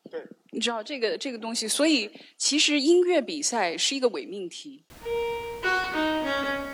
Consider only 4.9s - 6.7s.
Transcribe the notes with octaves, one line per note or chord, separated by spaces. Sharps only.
A#4
F#4
D#4
C#4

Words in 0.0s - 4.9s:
对，你知道这个这个东西，所以其实音乐比赛是一个伪命题。